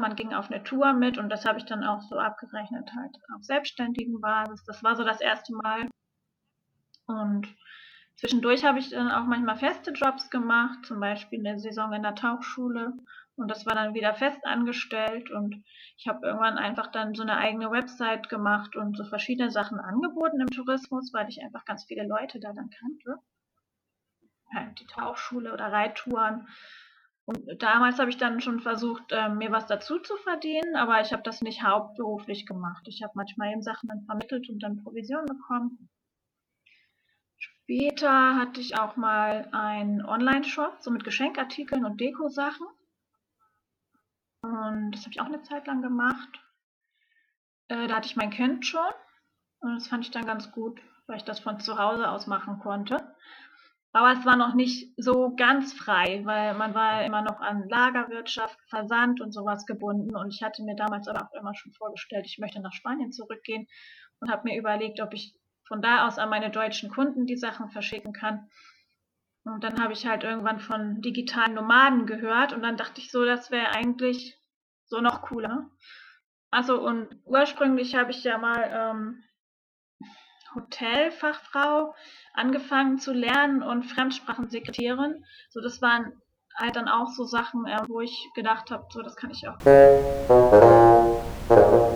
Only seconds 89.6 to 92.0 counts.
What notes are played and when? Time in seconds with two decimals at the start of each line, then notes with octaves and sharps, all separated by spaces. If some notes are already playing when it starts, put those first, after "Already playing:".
89.66 C#3
90.30 B2
90.52 G#2
90.61 A#2
91.50 A#2
91.56 G#2
91.72 A#2